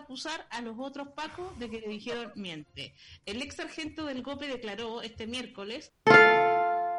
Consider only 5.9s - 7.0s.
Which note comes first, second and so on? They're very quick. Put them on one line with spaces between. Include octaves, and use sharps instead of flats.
A4 F4 F5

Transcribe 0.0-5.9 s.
acusar a los otros Pacos de que le dijeron miente. El ex sargento del GOPE declaró este miércoles,